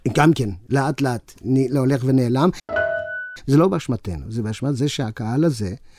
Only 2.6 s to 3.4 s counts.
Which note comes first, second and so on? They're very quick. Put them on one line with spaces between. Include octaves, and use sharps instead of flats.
E5 D#5 F#6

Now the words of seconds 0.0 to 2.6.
גם כן, לאט לאט לא הולך ונעלם.